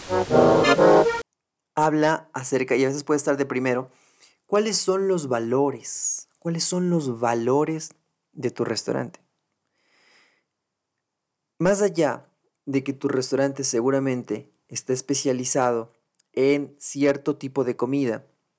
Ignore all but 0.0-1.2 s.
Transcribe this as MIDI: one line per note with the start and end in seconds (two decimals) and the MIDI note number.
0.08 0.22 43
0.08 0.22 54
0.28 0.63 40
0.28 0.63 45
0.28 0.63 48
0.28 0.63 51
0.63 0.72 49
0.63 0.72 58
0.63 0.72 74
0.63 0.72 84
0.63 0.72 87
0.63 0.72 89
0.76 1.02 51
0.76 1.02 53
0.76 1.02 54
0.76 1.02 56
1.06 1.19 70